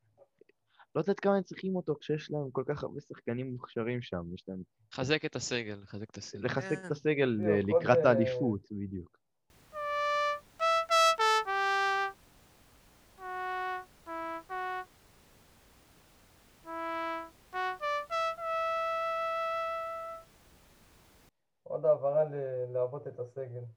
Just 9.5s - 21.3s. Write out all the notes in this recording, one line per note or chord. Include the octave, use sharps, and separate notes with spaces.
D5
E5
E5
A4
G4
F#4
E4
F#4
E4
F#4
D5
E5
E5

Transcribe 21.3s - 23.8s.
עוד העברה ל- לעבות את הסגל.